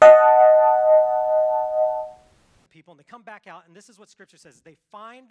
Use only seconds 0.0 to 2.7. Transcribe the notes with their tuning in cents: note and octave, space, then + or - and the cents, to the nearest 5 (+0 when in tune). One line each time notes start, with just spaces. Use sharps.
D#5 +0 F#5 +0 A5 +0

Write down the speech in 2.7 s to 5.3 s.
people and they come back out. And this is what scripture says they find